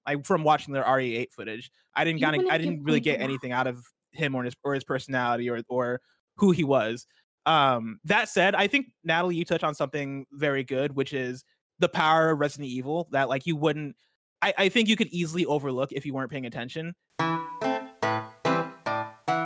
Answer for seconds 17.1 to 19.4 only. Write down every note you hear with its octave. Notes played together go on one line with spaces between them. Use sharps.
E3
A3 C4
A2 B4
E3 G3 C4 B4
A2 D5
E3 F#5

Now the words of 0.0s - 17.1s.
Like from watching their RE8 footage, I didn't kind of, I didn't really get anything out of him or his or his personality or or who he was. Um, that said, I think Natalie, you touched on something very good, which is the power of Resident Evil that like you wouldn't I, I think you could easily overlook if you weren't paying attention.